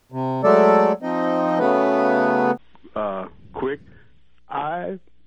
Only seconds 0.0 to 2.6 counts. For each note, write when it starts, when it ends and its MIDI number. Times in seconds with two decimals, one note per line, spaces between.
0.12 0.41 48
0.44 0.92 54
0.44 0.92 56
0.44 0.92 57
0.44 0.92 69
0.44 0.92 74
1.02 1.59 53
1.02 1.59 60
1.02 1.59 63
1.02 1.59 75
1.59 2.51 49
1.59 2.51 54
1.59 2.51 57
1.59 2.51 59
1.59 2.51 71